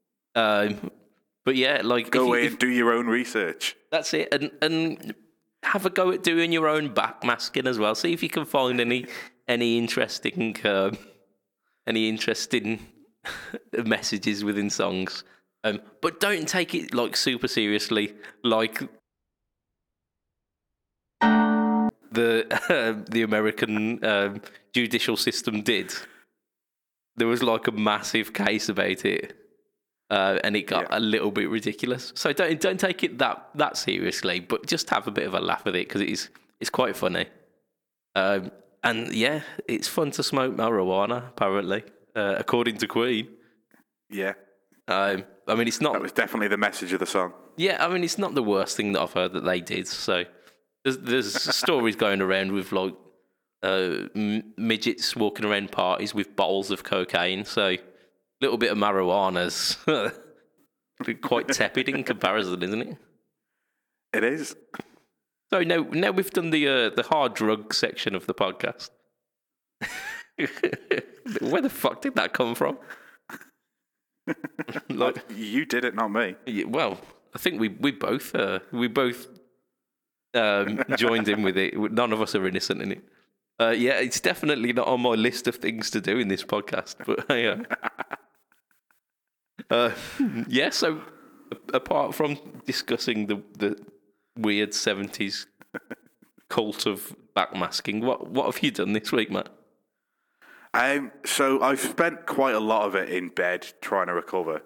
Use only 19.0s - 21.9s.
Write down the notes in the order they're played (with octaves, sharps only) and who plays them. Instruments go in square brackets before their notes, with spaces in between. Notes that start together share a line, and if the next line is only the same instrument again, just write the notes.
[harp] A3 D4 F#5 G5 A#5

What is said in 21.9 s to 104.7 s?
the the American um, judicial system did. There was like a massive case about it, uh, and it got Yeah. a little bit ridiculous. So don't don't take it that that seriously, but just have a bit of a laugh with it because it is it's quite funny. Um, and yeah, it's fun to smoke marijuana. Apparently, uh, according to Queen. Yeah, Um, I mean, it's not. that was definitely the message of the song. Yeah, I mean, it's not the worst thing that I've heard that they did. So there's, there's stories going around with like uh, m- midgets walking around parties with bottles of cocaine. So little bit of marijuana's quite tepid in comparison, isn't it? It is. So now, now we've done the uh, the hard drug section of the podcast. Where the fuck did that come from? like, You did it, not me. Yeah, well, I think we we both uh, we both um, joined in with it. None of us are innocent in it. Uh, yeah, it's definitely not on my list of things to do in this podcast. But yeah, uh, yeah. So apart from discussing the the weird seventies cult of backmasking, what what have you done this week, Matt? Um, so I've spent quite a lot of it in bed trying to recover.